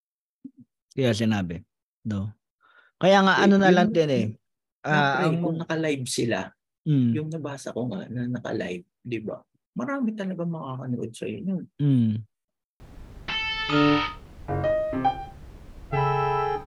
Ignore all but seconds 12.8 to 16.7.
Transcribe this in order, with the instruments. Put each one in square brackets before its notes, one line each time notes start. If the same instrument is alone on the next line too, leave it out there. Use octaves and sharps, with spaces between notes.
[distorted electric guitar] A4
[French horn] D3 [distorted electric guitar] A4 A#4 [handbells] D#6
[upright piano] F#1
D#5
C3
G5
[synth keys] C#3 B5 [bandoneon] G#4 A4 G5 [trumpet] E5